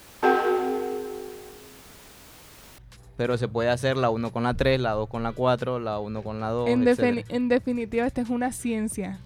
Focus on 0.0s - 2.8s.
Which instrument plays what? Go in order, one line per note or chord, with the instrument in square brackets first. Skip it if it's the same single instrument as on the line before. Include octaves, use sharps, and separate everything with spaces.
[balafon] C4 F#4 G#4 A#4 F#5 G5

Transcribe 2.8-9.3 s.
Pero se puede hacer la 1 con la 3, la 2 con la 4, la 1 con la 2. En, defini- en definitiva, esta es una ciencia.